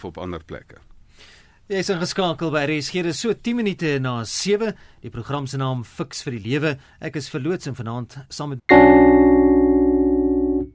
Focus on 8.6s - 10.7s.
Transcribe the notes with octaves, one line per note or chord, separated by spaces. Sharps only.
B1 C#4 D4 F#4 A#6 C7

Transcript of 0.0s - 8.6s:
op ander plekke. Jy is ingeskakel by RSG. Dit is so 10 minute na 7. Die program se naam Fix vir die Lewe. Ek is verloots en vanaand saam met